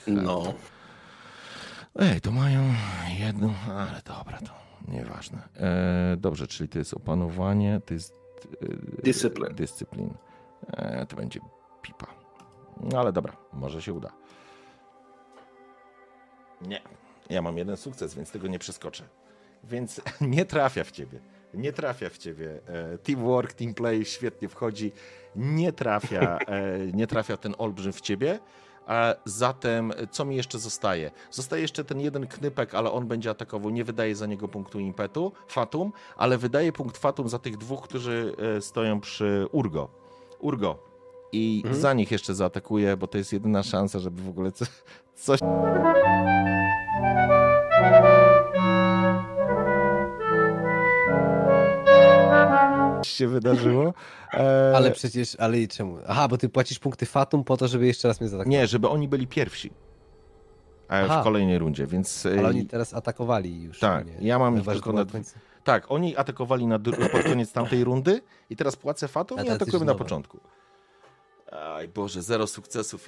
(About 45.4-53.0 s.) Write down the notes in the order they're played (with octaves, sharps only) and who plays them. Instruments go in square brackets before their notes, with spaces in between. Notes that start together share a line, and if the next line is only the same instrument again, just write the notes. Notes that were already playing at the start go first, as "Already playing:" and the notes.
Already playing: [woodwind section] F#2 E3 G3
A4
F#4
D4
E4
C#5
G2 F#3 A5
G5
A5
E2 B2 G3 A5
G5
F#5
D5
C#2 B2 F#3 E5
F#5
E5
D5
A2 F#3 C#5
C#2 C#3 G3 C#5
B4
A4
B4
A2 E3 G3 A4
B4
F#2 C#3 E3 G3
C#5
G2 E3 G3 C#5
D4
C#4
F#2 C#3 G3 C#4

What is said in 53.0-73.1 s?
się wydarzyło. E, Ale przecież, ale i czemu? Aha, bo ty płacisz punkty Fatum po to, żeby jeszcze raz mnie zaatakować. Nie, żeby oni byli pierwsi. E, Aha. w kolejnej rundzie, więc. e, Ale oni teraz atakowali już. Tak, nie? ja mam ich Chyba, tylko na-. Tak, oni atakowali na, pod koniec tamtej rundy i teraz płacę fatum A i atakujemy na początku. Aj Boże, zero sukcesów